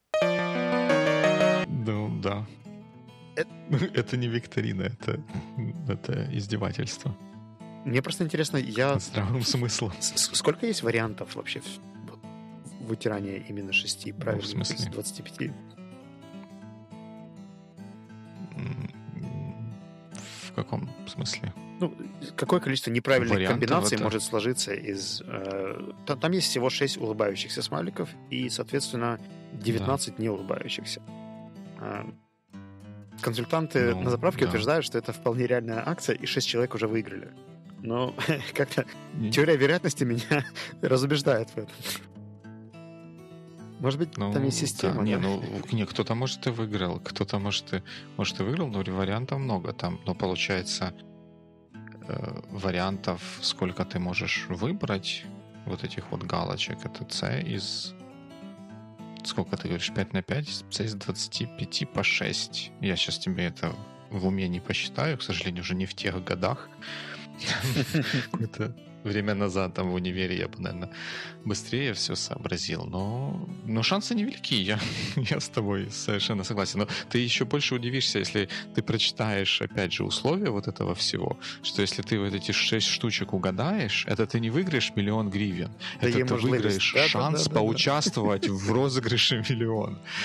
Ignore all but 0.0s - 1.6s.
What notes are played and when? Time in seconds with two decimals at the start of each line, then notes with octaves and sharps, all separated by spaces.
0.14 D#5
0.22 F3 D5
0.39 F3
0.55 B3
0.72 B3
0.89 D#3 C#5
1.06 D#3 D5
1.24 F#3 D#5
1.40 F#3 D#5